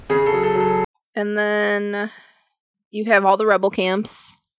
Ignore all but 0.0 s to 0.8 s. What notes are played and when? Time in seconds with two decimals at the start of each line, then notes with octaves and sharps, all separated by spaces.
0.10 C#3 G#4
0.26 A4
0.32 F#3
0.43 A4
0.55 F#3
0.60 A4